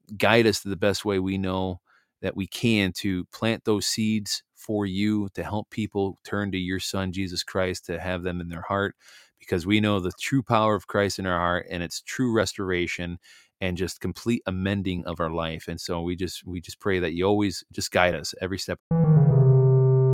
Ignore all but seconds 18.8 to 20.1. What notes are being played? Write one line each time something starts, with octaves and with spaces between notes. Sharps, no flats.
E3
D#3
C#3
C3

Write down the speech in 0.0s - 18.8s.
guide us to the best way we know that we can to plant those seeds for you to help people turn to your son Jesus Christ to have them in their heart because we know the true power of Christ in our heart and its true restoration and just complete amending of our life. And so we just we just pray that you always just guide us every step